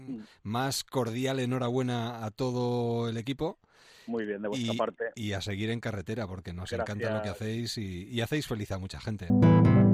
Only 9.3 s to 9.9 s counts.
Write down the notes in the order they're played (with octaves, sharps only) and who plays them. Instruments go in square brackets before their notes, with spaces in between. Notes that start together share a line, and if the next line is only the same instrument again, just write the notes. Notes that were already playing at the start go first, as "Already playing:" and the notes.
Already playing: [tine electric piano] A2 G3 B3
[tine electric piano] A2 [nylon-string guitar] E3
[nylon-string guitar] C3
[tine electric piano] G3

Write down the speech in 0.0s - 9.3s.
más cordial enhorabuena a todo el equipo. Muy bien, de vuestra y, parte. y a seguir en carretera, porque nos Gracias. encanta lo que hacéis y, y hacéis feliz a mucha gente.